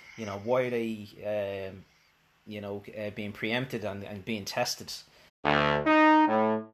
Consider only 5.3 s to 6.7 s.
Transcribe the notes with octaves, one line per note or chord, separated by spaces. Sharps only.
D2
D#4
A2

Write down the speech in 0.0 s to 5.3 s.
you know, why are they, um, you know, uh, being preempted and, and being tested?